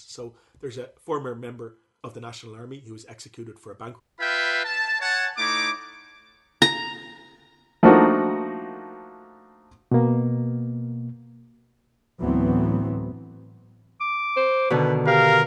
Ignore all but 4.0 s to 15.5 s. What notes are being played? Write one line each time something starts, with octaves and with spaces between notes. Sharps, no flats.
F4 B4 E5 F5 G5 B5
A5
C#5 F#5 G#5 A5
A3 D#4 E4 C#5 D6
A#5
F3 A3 A#3 D4 D#4 F#4
B2 A#3
D2 A2 E3 F#3 B3 C4
D6
C5
B2 D3 D#3 B4
G4 A#4 F5